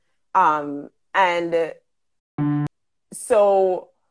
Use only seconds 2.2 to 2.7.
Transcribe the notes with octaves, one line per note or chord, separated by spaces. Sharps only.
D3